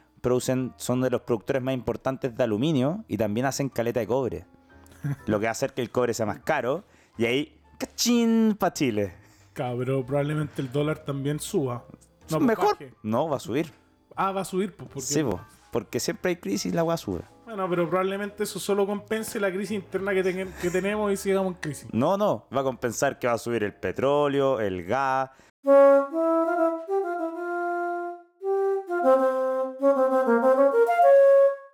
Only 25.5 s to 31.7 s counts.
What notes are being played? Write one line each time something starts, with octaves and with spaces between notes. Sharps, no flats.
C#4
E4
F4
E4
G4
F4
E4
F4
G4
F4
C4
C4
C#4
C4
C4
A#3
C4
C#4
A#4
F5
C#5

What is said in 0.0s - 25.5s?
producen, son de los productores más importantes de aluminio y también hacen caleta de cobre. Lo que va a hacer que el cobre sea más caro y ahí, cachín pa' Chile. Cabrón, probablemente el dólar también suba. No, pues, Mejor. baje. No, va a subir. Ah, va a subir, pues. Porque, Sí, po, porque siempre hay crisis y la weá sube. Bueno, pero probablemente eso solo compense la crisis interna que, ten- que tenemos y sigamos en crisis. No, no, va a compensar que va a subir el petróleo, el gas,